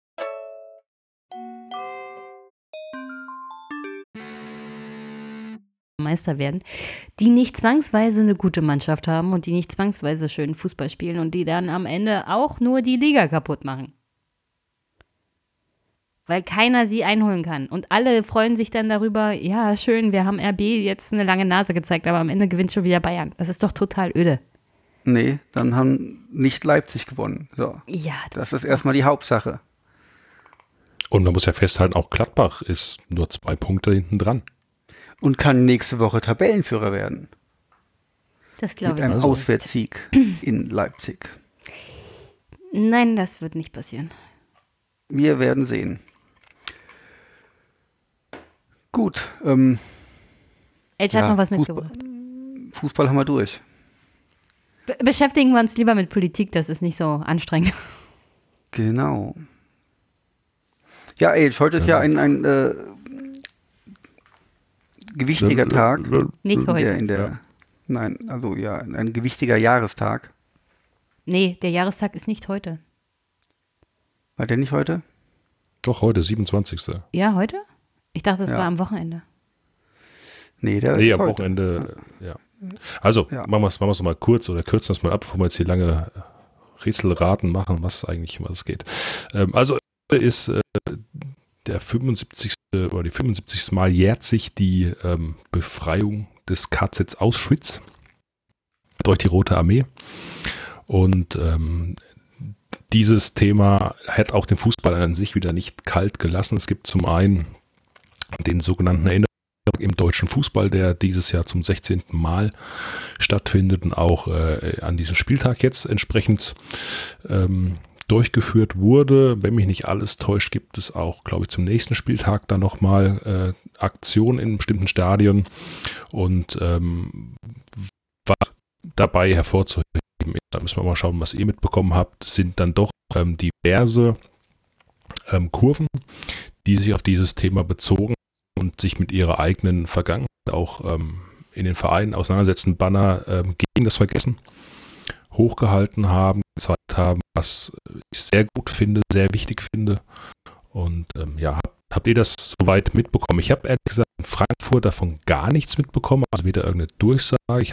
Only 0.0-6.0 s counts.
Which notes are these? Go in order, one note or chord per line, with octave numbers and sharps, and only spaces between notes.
A4 C#5 D5 E5
A#3 F#4 F#5
G4 C5 F#5 D6
D#5
C4
F6
C6
A5
D4
G4
A3 F#4